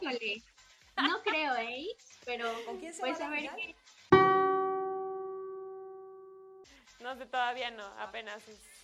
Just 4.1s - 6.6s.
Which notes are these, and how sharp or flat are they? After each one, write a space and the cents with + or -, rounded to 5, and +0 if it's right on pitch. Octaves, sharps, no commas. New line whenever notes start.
G4 -45